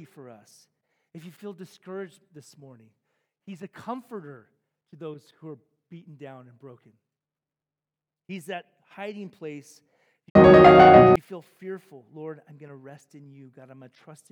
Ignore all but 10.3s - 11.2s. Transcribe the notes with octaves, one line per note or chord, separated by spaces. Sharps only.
F2 D#3 F#3 D#5
C#5
D#5
F5
F#5
B2 F#3 D#5